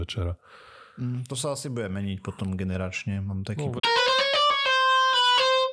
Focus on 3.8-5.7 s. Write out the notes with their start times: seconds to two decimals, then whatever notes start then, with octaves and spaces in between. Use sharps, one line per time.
3.84 A#4
3.96 B4
4.06 C5
4.19 C#5
4.33 D5
4.50 C#5
4.65 C5
5.13 B4
5.38 C5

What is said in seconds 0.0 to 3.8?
večera. Mm, to sa asi bude meniť potom generačne, mám taký No, veď.